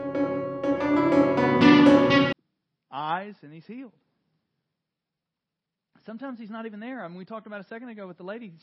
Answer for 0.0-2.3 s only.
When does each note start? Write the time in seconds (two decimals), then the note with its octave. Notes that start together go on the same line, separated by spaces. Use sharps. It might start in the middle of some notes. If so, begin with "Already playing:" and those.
Already playing: C#4
0.15 C#4
0.64 C#4
0.80 D4
0.96 E4
1.12 C#4
1.37 B3
1.61 B3 D4
1.86 C#4
2.10 C#4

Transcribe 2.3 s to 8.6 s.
eyes and he's healed. Sometimes he's not even there. I mean, we talked about a second ago with the lady.